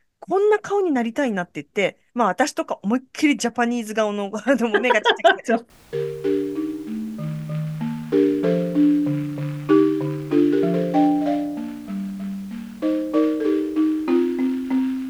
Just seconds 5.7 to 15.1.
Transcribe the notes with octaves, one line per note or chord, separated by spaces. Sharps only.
D3 G4 A#4
D4 G4 A#4
D#4
A3
D#3
D#3
A#3
D4 G4 A#4
F3 A4 C5
D4
D3
D3
D#4 G4
D3
D4 F4 A4
G4 A#4
F3
A4 C5
D4 D#5 G5
D#5
D4 D5 F5
A#3
G3
G3
A#3
D#4 C5 D#5
D#4 A#4 D5
A4
D#4 G4
D#4
C4 F4
C4
C4